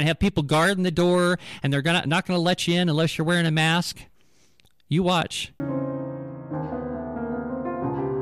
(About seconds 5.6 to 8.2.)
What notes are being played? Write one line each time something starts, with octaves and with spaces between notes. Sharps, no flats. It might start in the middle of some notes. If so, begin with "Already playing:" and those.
Already playing: E2 C#3 E3 C#4 D#4
C4
D#2 D#3 C4
B3
A3
A#3
B3
C4
F4
C#2 B2 F#4
G4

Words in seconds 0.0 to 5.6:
to have people guarding the door, and they're gonna, not going to let you in unless you're wearing a mask. You watch.